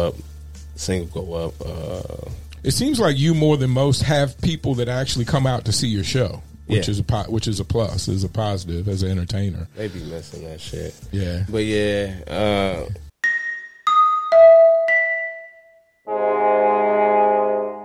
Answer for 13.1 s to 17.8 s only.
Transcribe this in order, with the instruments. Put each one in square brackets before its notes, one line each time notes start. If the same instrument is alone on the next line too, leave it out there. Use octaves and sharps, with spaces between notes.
[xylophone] A#6
D#6
E5
B6
[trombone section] G#2 C3 G#3